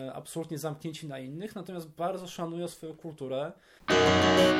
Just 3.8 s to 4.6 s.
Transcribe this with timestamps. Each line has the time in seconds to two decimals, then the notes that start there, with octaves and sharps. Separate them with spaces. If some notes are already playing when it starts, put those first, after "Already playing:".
3.90 F#2 D#4 F#4
4.06 F#2
4.22 F#2
4.37 F#3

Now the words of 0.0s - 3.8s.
absolutnie zamknięci na innych, natomiast bardzo szanują swoją kulturę.